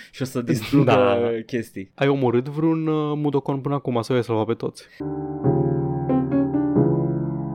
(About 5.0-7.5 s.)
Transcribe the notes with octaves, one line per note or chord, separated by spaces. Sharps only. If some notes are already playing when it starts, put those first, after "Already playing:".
Already playing: D#2 D3
D#2 C#3 F3
C4
C#4
D4
C#2 C#3 E3 G#3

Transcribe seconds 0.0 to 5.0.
și o să distrug Da. da. chestii. Ai omorât vreun uh, Mudokon până acum sau ai salvat pe toți?